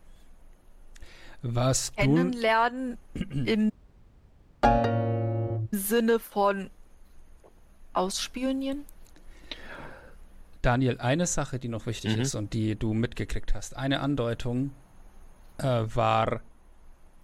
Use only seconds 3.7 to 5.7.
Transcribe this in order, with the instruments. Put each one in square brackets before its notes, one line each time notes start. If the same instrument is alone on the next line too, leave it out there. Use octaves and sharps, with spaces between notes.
[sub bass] F#1 [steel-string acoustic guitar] A#2 C#4 [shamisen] A#4 C#5 G#5
[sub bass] A2 [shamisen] A#4
[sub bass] A2